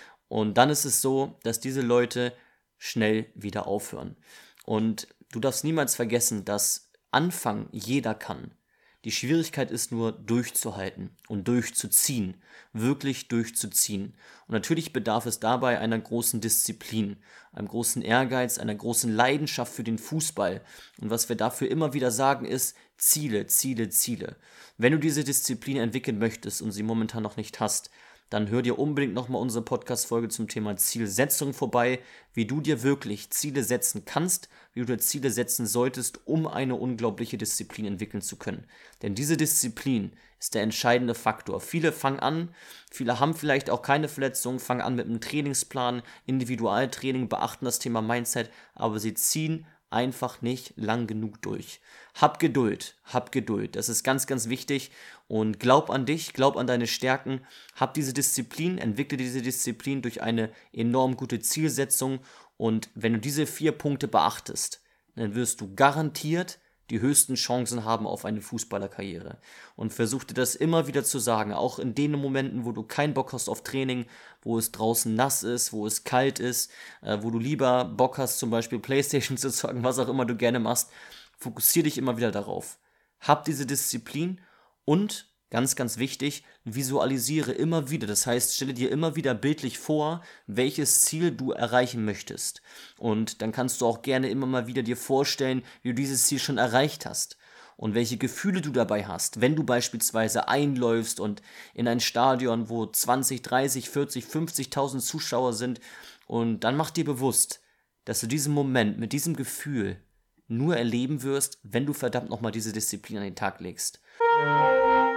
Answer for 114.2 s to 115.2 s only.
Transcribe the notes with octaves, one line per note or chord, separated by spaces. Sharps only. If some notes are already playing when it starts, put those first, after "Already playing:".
Already playing: A#4
D3
C4
C4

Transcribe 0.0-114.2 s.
Und dann ist es so, dass diese Leute schnell wieder aufhören. Und du darfst niemals vergessen, dass Anfang jeder kann. Die Schwierigkeit ist nur durchzuhalten und durchzuziehen, wirklich durchzuziehen. Und natürlich bedarf es dabei einer großen Disziplin, einem großen Ehrgeiz, einer großen Leidenschaft für den Fußball. Und was wir dafür immer wieder sagen ist, Ziele, Ziele, Ziele. Wenn du diese Disziplin entwickeln möchtest und sie momentan noch nicht hast, dann hör dir unbedingt nochmal unsere Podcast-Folge zum Thema Zielsetzung vorbei, wie du dir wirklich Ziele setzen kannst, wie du dir Ziele setzen solltest, um eine unglaubliche Disziplin entwickeln zu können. Denn diese Disziplin ist der entscheidende Faktor. Viele fangen an, viele haben vielleicht auch keine Verletzungen, fangen an mit einem Trainingsplan, Individualtraining, beachten das Thema Mindset, aber sie ziehen einfach nicht lang genug durch. Hab Geduld, hab Geduld. Das ist ganz, ganz wichtig. Und glaub an dich, glaub an deine Stärken. Hab diese Disziplin, entwickle diese Disziplin durch eine enorm gute Zielsetzung. Und wenn du diese vier Punkte beachtest, dann wirst du garantiert die höchsten Chancen haben auf eine Fußballerkarriere. Und versuch dir das immer wieder zu sagen, auch in den Momenten, wo du keinen Bock hast auf Training, wo es draußen nass ist, wo es kalt ist, äh, wo du lieber Bock hast, zum Beispiel Playstation zu zocken, was auch immer du gerne machst, fokussier dich immer wieder darauf. Hab diese Disziplin und Ganz, ganz wichtig, visualisiere immer wieder. Das heißt, stelle dir immer wieder bildlich vor, welches Ziel du erreichen möchtest. Und dann kannst du auch gerne immer mal wieder dir vorstellen, wie du dieses Ziel schon erreicht hast. Und welche Gefühle du dabei hast, wenn du beispielsweise einläufst und in ein Stadion, wo 20, 30, 40, 50.000 Zuschauer sind. Und dann mach dir bewusst, dass du diesen Moment mit diesem Gefühl nur erleben wirst, wenn du verdammt nochmal diese Disziplin an den Tag legst.